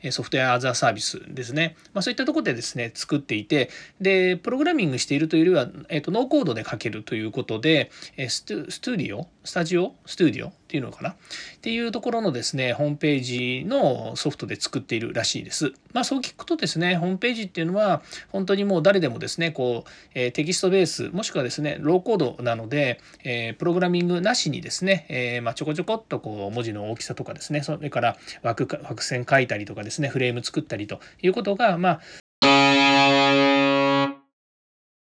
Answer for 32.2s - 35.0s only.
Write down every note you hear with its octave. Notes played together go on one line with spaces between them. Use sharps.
C#4 G#4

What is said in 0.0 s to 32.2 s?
Software as a Service ですね。まあ、そういったところでですね、作っていて、で、プログラミングしているというよりは、えっ、と、ノーコードで書けるということで、ストゥディオ？スタジオ？スタディオ？っていうのかな？っていうところのですね、ホームページのソフトで作っているらしいです。まあそう聞くとですね、ホームページっていうのは本当にもう誰でもですね、こう、えー、テキストベース、もしくはですね、ローコードなので、えー、プログラミングなしにですね、えー、まあちょこちょこっとこう文字の大きさとかですね、それから枠枠線書いたりとかですね、フレーム作ったりということが、まあ、